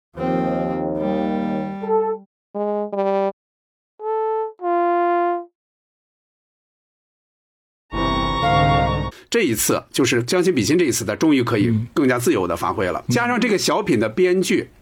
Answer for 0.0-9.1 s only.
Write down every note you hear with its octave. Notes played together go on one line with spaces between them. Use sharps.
D#2 F3 C4
G3
A4
G#3
G3
A4
F4
G1 C2 C3 E3 A#5 C#6
C2 G#2 D3 F5